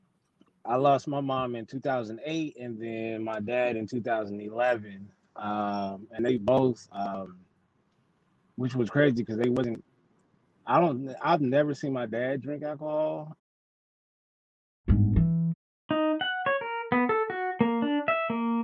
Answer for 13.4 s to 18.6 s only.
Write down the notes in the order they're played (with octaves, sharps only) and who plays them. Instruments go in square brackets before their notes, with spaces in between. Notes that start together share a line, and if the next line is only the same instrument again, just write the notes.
[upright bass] G1 G#2
E3
[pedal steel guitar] D#4
F#5
C#5
A#4
B3
A4
F#4
A#3
D4
E5
A#3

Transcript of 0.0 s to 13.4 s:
I lost my mom in 2008, and then my dad in 2011. Um, and they both, um, which was crazy because they wasn't. I don't. I've never seen my dad drink alcohol.